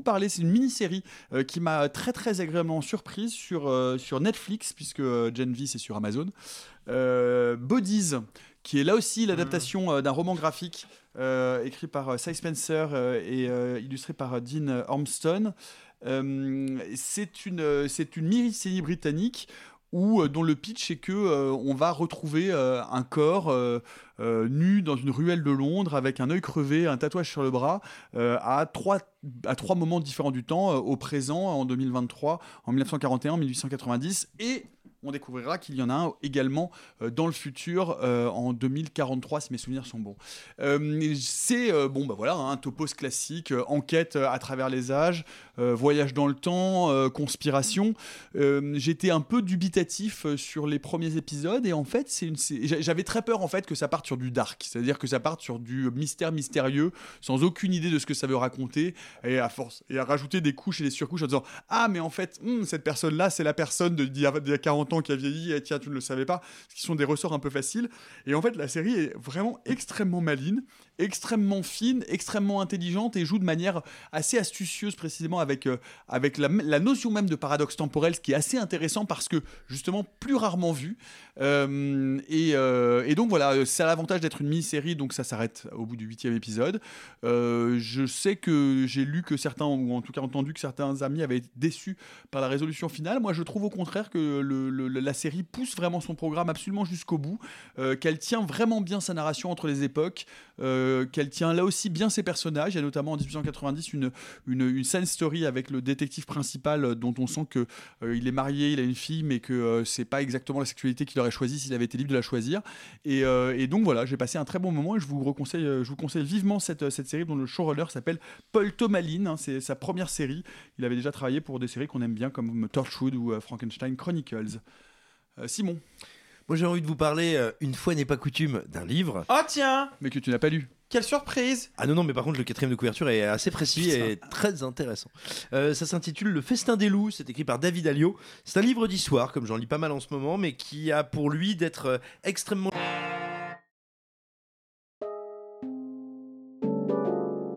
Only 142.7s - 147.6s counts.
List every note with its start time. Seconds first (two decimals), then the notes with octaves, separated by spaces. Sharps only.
142.72 A#2 D3 F3
145.01 G#4 D#5 E5
145.62 C4
146.62 D3 G3 A3 B3 C#4 A4
146.88 C#4 G4 G#4 B4 D5
147.05 F4 F#4 A4 D#5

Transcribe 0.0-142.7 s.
parlé. C'est une mini série qui m'a très très agréablement surprise sur euh, sur Netflix puisque euh, Gen V c'est sur Amazon. Euh, Bodies qui est là aussi l'adaptation euh, d'un roman graphique euh, écrit par euh, Cy Spencer euh, et euh, illustré par euh, Dean Ormston. Euh, c'est une, c'est une britannique où, euh, dont le pitch est que euh, on va retrouver un corps euh, nu dans une ruelle de Londres avec un œil crevé, un tatouage sur le bras, euh, à, trois, à trois moments différents du temps, euh, au présent, en 2023, en 1941, en 1890, et on découvrira qu'il y en a un également dans le futur en 2043 si mes souvenirs sont bons. C'est bon bah voilà un topos classique, enquête à travers les âges, voyage dans le temps, conspiration. J'étais un peu dubitatif sur les premiers épisodes et en fait j'avais très peur en fait que ça parte sur du dark, c'est-à-dire que ça parte sur du mystère mystérieux sans aucune idée de ce que ça veut raconter et à force et à rajouter des couches et des surcouches en disant ah mais en fait hmm, cette personne là c'est la personne d'il y, a- d'il y a 40 ans qui a vieilli et tiens tu ne le savais pas. Ce qui sont des ressorts un peu faciles. Et en fait la série est vraiment extrêmement maline extrêmement fine extrêmement intelligente et joue de manière assez astucieuse précisément avec, euh, avec la, notion même de paradoxe temporel ce qui est assez intéressant parce que justement plus rarement vu. Euh, et, euh, et donc voilà c'est l'avantage d'être une mini-série donc ça s'arrête au bout du huitième épisode. Je sais que j'ai lu que certains ou en tout cas entendu que certains amis avaient été déçus par la résolution finale. Moi je trouve au contraire que la série pousse vraiment son programme absolument jusqu'au bout qu'elle tient vraiment bien sa narration entre les époques qu'elle tient là aussi bien ses personnages. Il y a notamment en 1890 une, une, une scène story avec le détective principal euh, dont on sent que euh, il est marié il a une fille mais que euh, c'est pas exactement la sexualité qu'il aurait choisi s'il avait été libre de la choisir. Et, euh, et donc voilà j'ai passé un très bon moment et je vous reconseille euh, je vous conseille vivement cette, cette série dont le showrunner s'appelle Paul Tomalin hein, c'est sa première série. Il avait déjà travaillé pour des séries qu'on aime bien comme Torchwood ou euh, Frankenstein Chronicles. Euh, Simon. Moi, j'ai envie de vous parler, euh, une fois n'est pas coutume, d'un livre. Oh tiens! Mais que tu n'as pas lu Quelle surprise Ah non, non, mais par contre, le quatrième de couverture est assez précis et très intéressant. Euh, ça s'intitule Le Festin des loups, c'est écrit par David Alliot. C'est un livre d'histoire, comme j'en lis pas mal en ce moment, mais qui a pour lui d'être euh, extrêmement